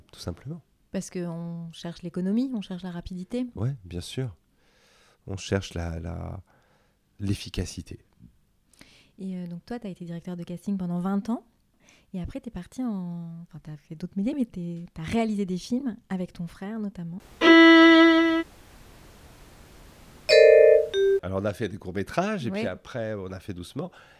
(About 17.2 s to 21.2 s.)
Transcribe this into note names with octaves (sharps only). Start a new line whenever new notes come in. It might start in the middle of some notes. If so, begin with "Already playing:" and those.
E4
A4 A#4 C5 D5 D#5
G4